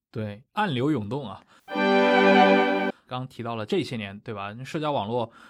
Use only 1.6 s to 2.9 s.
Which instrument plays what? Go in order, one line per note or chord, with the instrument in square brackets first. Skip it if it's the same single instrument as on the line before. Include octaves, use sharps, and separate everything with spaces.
[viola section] G3 B3 D4 B4 G5